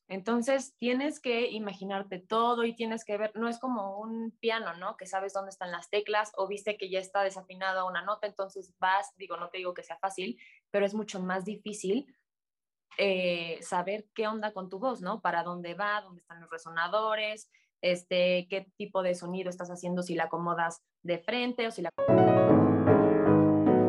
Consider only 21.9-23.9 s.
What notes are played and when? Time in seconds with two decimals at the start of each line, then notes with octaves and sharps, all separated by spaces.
21.98 C#5
22.08 B1 A2 F#3 C#4 E4 E5
22.18 F#5
22.27 D#5
22.37 C#5
22.47 G#1 G#2 E3 A3
22.87 A1 A2 G#3 D#4
23.26 G#2 D#3 G#3 D#4 B4
23.66 A2 F#3 B3 D#4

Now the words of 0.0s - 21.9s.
Entonces tienes que imaginarte todo y tienes que ver, no es como un piano, ¿no? Que sabes dónde están las teclas o viste que ya está desafinada una nota, entonces vas, digo, no te digo que sea fácil, pero es mucho más difícil eh, saber qué onda con tu voz, ¿no? Para dónde va, dónde están los resonadores, este, qué tipo de sonido estás haciendo, si la acomodas de frente o si la